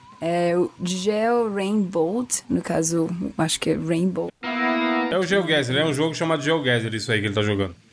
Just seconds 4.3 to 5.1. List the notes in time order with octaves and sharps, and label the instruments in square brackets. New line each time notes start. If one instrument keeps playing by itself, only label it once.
[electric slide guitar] A#3 [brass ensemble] B3 [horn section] E4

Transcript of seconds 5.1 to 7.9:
É o GeoGuessr, é um jogo chamado GeoGuessr, isso aí que ele tá jogando.